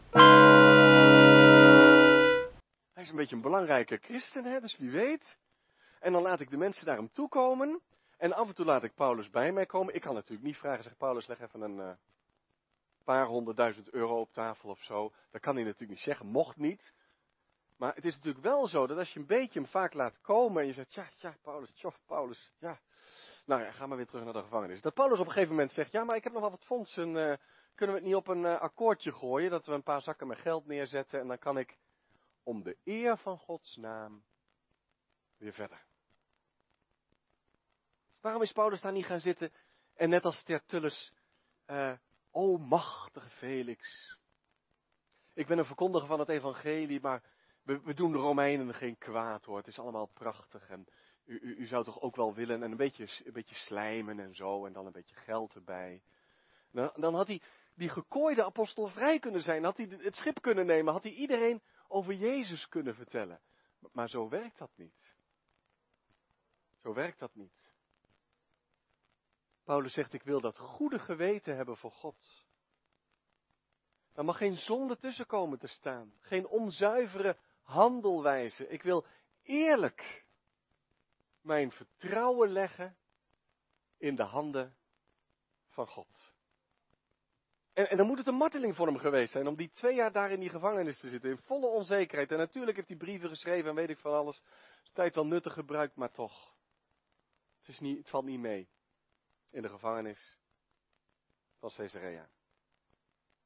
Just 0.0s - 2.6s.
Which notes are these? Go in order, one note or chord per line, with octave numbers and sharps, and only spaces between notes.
C#2 C#3 D#4 B4 C6 F6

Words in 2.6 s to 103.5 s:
Hij is een beetje een belangrijke christen, hè, dus wie weet. En dan laat ik de mensen naar hem toe komen. En af en toe laat ik Paulus bij mij komen. Ik kan natuurlijk niet vragen, zeg Paulus, leg even een uh, paar honderdduizend euro op tafel of zo. Dat kan hij natuurlijk niet zeggen, mocht niet. Maar het is natuurlijk wel zo dat als je een beetje hem vaak laat komen en je zegt, ja, ja, Paulus, tjof, Paulus, ja. Nou ja, ga maar weer terug naar de gevangenis. Dat Paulus op een gegeven moment zegt, ja, maar ik heb nog wel wat fondsen, uh, kunnen we het niet op een uh, akkoordje gooien, dat we een paar zakken met geld neerzetten en dan kan ik om de eer van Gods naam weer verder. Waarom is Paulus daar niet gaan zitten en net als Tertullus, uh, o machtige Felix. Ik ben een verkondiger van het evangelie, maar we, doen de Romeinen geen kwaad hoor. Het is allemaal prachtig en u, u, u zou toch ook wel willen en een beetje, een beetje slijmen en zo en dan een beetje geld erbij. Dan had hij die gekooide apostel vrij kunnen zijn, had hij het schip kunnen nemen, had hij iedereen over Jezus kunnen vertellen. Maar zo werkt dat niet. Zo werkt dat niet. Paulus zegt, ik wil dat goede geweten hebben voor God. Er mag geen zonde tussen komen te staan. Geen onzuivere handelwijze. Ik wil eerlijk mijn vertrouwen leggen in de handen van God. En, en, dan moet het een marteling voor hem geweest zijn om die twee jaar daar in die gevangenis te zitten, in volle onzekerheid. En natuurlijk heeft hij brieven geschreven en weet ik van alles. Is tijd wel nuttig gebruikt, maar toch. Het, is niet, het valt niet mee in de gevangenis van Caesarea.